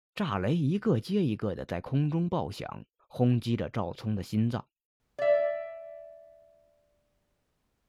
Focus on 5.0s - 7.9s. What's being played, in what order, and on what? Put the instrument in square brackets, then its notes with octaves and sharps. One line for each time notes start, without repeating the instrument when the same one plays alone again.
[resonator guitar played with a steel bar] D5 E5